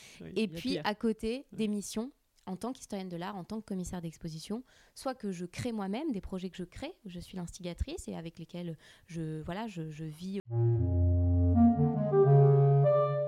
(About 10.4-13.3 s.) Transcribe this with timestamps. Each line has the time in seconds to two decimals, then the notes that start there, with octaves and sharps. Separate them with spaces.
10.48 A#2
10.77 F2
11.55 A#3
11.76 D3
11.95 G#3
12.12 G4
12.25 C#3
12.84 D5